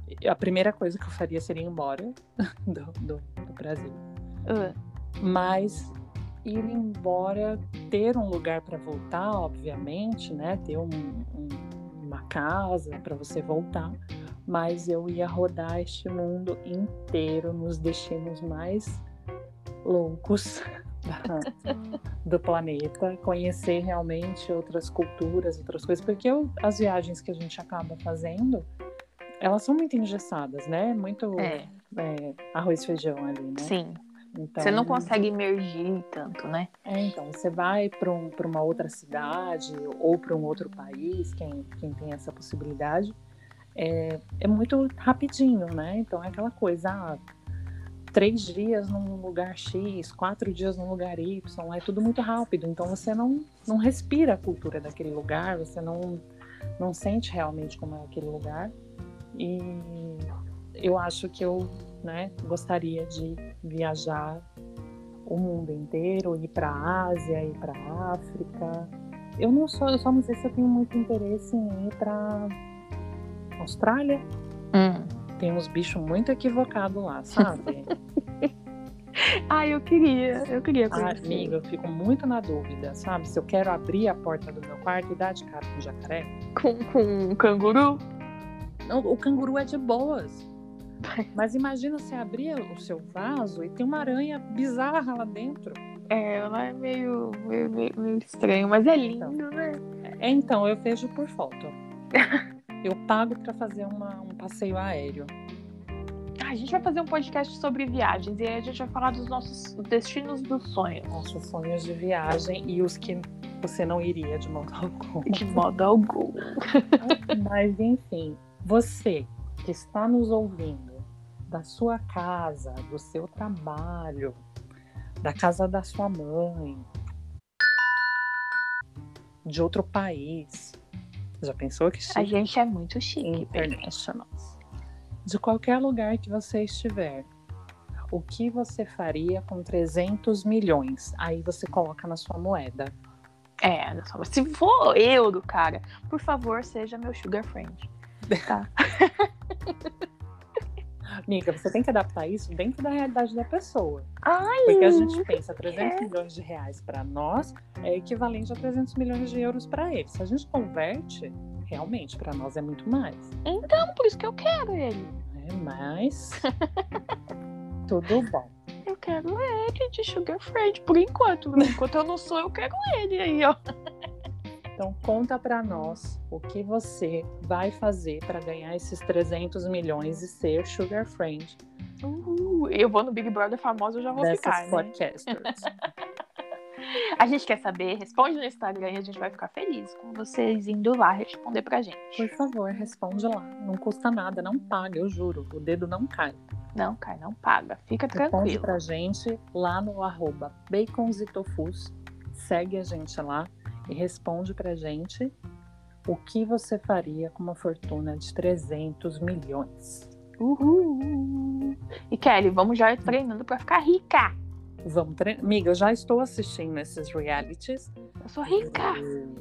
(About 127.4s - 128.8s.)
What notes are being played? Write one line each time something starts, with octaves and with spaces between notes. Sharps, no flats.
F#6 A6
B5
F#6
F#6
F#6
F#6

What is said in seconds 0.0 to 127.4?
a primeira coisa que eu faria seria ir embora do, do, do Brasil. Ah, Mas ir embora, ter um lugar para voltar, obviamente, né? Ter um- um- uma casa para você voltar. Mas eu ia rodar este mundo inteiro nos destinos mais loucos da- do planeta, conhecer realmente outras culturas, outras coisas, porque eu- as viagens que a gente acaba fazendo, elas são muito engessadas, né? Muito é, é, arroz e feijão ali, né? sim. Então, Você não consegue emergir tanto, né? É, então, você vai para um, uma outra cidade ou para um outro país, quem, quem tem essa possibilidade, é, é muito rapidinho, né? Então é aquela coisa, ah, três dias num lugar X, quatro dias num lugar Y, é tudo muito rápido. Então você não, não respira a cultura daquele lugar, você não, não sente realmente como é aquele lugar. E eu acho que eu né, gostaria de viajar o mundo inteiro, ir para a Ásia, ir para a África. Eu não sou, eu só não sei se eu tenho muito interesse em ir para Austrália. Hum. Tem uns bichos muito equivocados lá, sabe? Ah, eu queria, eu queria ah, conhecer. amiga, eu fico muito na dúvida, sabe? Se eu quero abrir a porta do meu quarto e dar de cara com jacaré. Com, com um canguru? Não, o canguru é de boas. Mas imagina você abrir o seu vaso e tem uma aranha bizarra lá dentro. É, ela é meio, meio, meio- estranho, mas é lindo, Então. né? É, então, eu vejo por foto. Eu pago para fazer uma- um passeio aéreo. Ah, a gente vai fazer um podcast sobre viagens e aí a gente vai falar dos nossos destinos dos sonhos. Nossos sonhos de viagem e os que você não iria de modo algum. De modo algum. Mas enfim, você que está nos ouvindo da sua casa, do seu trabalho, da casa da sua mãe,